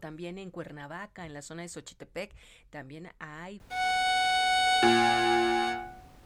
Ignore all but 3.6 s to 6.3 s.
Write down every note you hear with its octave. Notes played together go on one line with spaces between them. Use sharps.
F#5
A#2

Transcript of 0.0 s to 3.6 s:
También en Cuernavaca, en la zona de Xochitepec, también hay